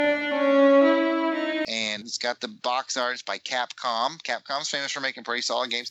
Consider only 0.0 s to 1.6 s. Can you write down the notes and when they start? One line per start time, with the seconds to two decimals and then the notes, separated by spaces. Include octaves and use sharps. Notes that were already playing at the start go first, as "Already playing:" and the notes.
Already playing: D4
0.34 C#4
0.84 E4
1.35 D#4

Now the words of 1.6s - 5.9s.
And it's got the box arts by Capcom. Capcom's famous for making pretty solid games.